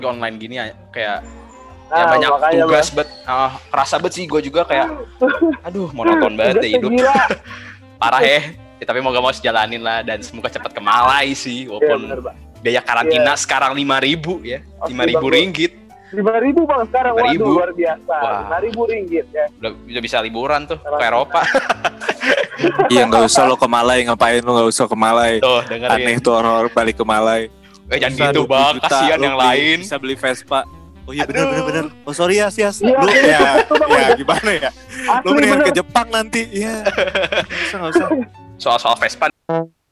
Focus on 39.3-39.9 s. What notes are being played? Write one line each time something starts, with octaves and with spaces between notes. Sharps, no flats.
E3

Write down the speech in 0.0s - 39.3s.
online gini ya, kayak ya Nah, banyak makanya, tugas bet. ah, kerasa bet sih gue juga kayak, aduh monoton banget ya hidup. Parah ya. Ya, tapi mau gak mau sejalanin lah dan semoga cepat ke Malai sih, Iya walaupun bener bang. biaya karantina sekarang 5000 ya, Oke, 5000 Bang. ringgit. Lima ribu bang sekarang, 5.000. waduh luar biasa. Lima ribu ringgit ya. Udah, udah bisa liburan tuh ke. Eropa. Iya, nggak usah lo ke Malai, ngapain lo nggak usah ke Malai. Tuh, dengerin. Aneh tuh orang-orang balik ke Malai. Eh, jangan gitu 20 bang, kasihan yang beli- lain. Bisa beli Vespa. Oh iya bener bener bener. Oh sorry ya Sias. Iya, Lu iya, ya, ya gimana ya? Asli Lu mendingan ke Jepang nanti. Iya. Usah nggak usah. soal-soal Vespa